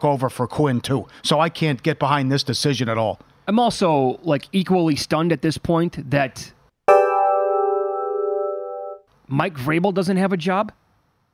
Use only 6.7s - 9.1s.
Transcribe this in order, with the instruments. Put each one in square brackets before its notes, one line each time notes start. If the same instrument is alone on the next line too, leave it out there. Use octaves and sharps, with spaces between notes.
[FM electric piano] G4 G#4 B4 D5 G5 E6